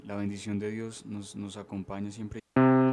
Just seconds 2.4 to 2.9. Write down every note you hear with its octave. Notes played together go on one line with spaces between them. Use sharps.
C3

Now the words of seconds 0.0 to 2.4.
la bendición de Dios nos, nos acompaña siempre